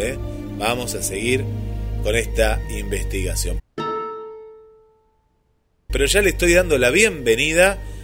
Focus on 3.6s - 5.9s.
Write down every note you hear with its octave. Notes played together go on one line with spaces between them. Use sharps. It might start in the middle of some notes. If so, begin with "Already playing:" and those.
A4 A#5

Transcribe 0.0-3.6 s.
¿eh? Vamos a seguir con esta investigación.